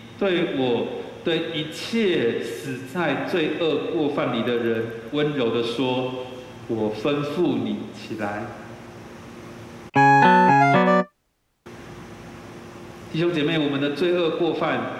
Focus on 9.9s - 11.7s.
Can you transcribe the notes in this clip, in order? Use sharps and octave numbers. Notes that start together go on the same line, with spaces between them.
C#3 G#5
F#3 B3 A5
C#3 G#5
F5
F#3 B3 D5
D5